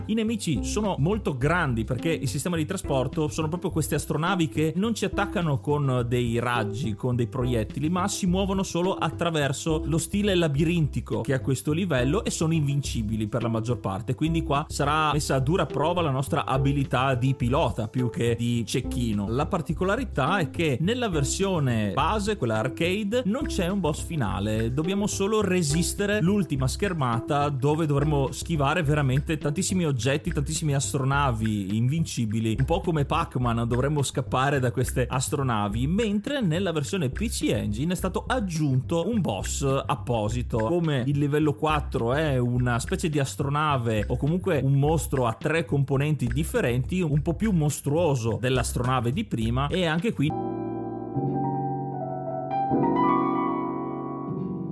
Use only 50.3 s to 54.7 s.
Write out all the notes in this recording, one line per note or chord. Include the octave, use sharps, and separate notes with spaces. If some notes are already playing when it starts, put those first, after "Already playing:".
Already playing: A#1 A#2 F#3 B3 E4 G5
C#2 C#3 F#3 A#3 D4 G5
G5
A#5
G5
F#5
E5
F#5
E5
F#5
G5
C#2 C#3 F#3 B3 E4
A#5
B5
D6
C#6
D6
B5
B5
F#2 C#3 E3 G3 A#3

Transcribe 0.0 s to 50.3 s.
I nemici sono molto grandi perché il sistema di trasporto sono proprio queste astronavi che non ci attaccano con dei raggi, con dei proiettili, ma si muovono solo attraverso lo stile labirintico che a questo livello e sono invincibili per la maggior parte. Quindi qua sarà messa a dura prova la nostra abilità di pilota più che di cecchino. La particolarità è che nella versione base, quella arcade, non c'è un boss finale, dobbiamo solo resistere l'ultima schermata dove dovremo schivare veramente tantissimi oggetti, tantissime astronavi invincibili, un po' come Pac-Man dovremmo scappare da queste astronavi, mentre nella versione PC Engine è stato aggiunto un boss apposito, come il livello 4 è una specie di astronave o comunque un mostro a tre componenti differenti, un po' più mostruoso dell'astronave di prima e anche qui